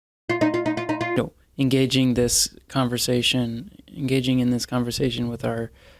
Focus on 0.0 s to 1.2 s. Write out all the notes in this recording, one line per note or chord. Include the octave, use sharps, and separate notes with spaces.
F4
D#4
F4
D#4
F4
D#4
F4